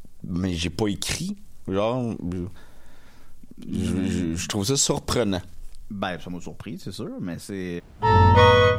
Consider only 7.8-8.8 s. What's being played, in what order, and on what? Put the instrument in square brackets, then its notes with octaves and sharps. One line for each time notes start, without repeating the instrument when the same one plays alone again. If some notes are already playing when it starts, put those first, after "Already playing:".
[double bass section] G1 F#2 A2 [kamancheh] A4 [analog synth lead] A#5
[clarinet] B4 [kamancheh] D#5 C#6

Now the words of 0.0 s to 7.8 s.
mais j'ai pas écrit. Genre, je, je- je- je trouve ça surprenant. Ben, ça m'a surpris, c'est sûr, mais c'est.